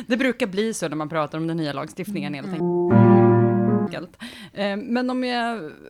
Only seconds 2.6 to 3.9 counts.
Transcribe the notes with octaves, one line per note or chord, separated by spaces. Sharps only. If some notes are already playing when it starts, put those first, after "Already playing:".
Already playing: F3
A#2 G3
A#2
G#3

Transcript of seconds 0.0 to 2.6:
Det brukar bli så när man pratar om den nya lagstiftningen helt mm.